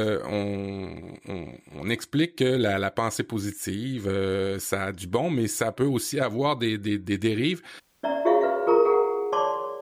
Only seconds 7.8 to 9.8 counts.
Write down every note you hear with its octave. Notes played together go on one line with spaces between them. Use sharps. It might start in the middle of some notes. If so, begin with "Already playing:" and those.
C#4 D5 E5 A#5
F4 F#4 G#4 C#5 E5 F5
B4 F5
F4 G#4 A#4 A#5
G#4 A#4 F#5
C#5 D5 A5 C6 D6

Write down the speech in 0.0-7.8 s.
on, explique que la pensée positive ça a du bon, mais ça peut aussi avoir des, des, des dérives.